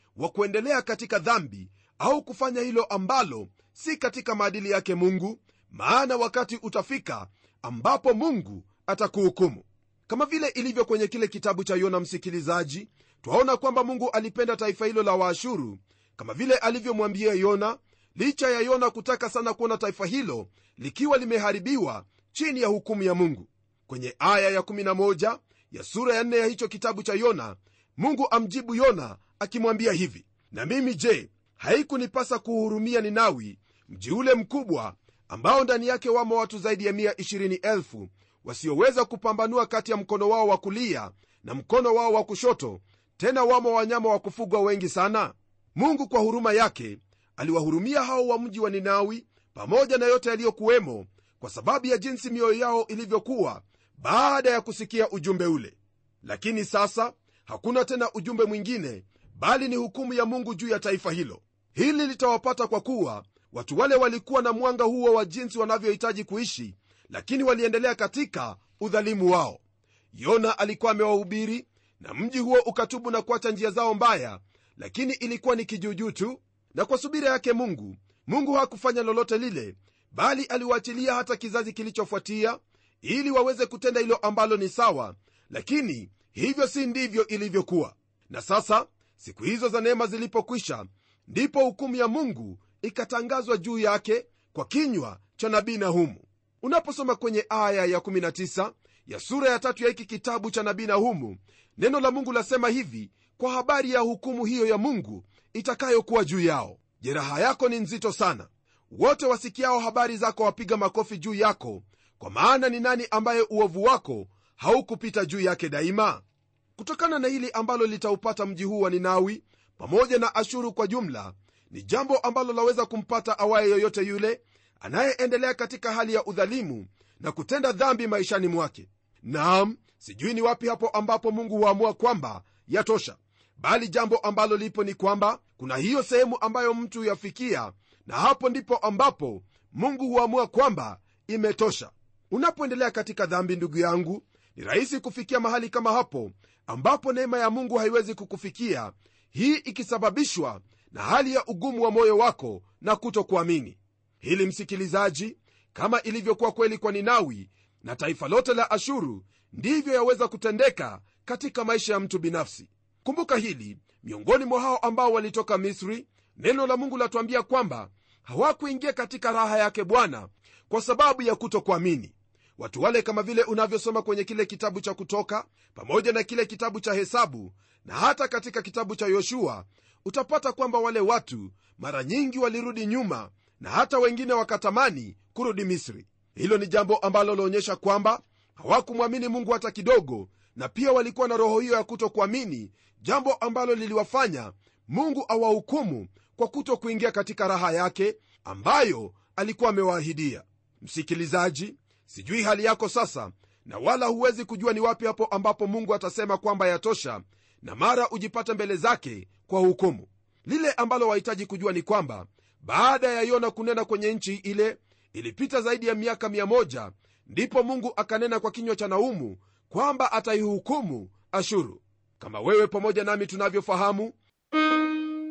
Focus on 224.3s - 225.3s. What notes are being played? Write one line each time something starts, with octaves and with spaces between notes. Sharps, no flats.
D#4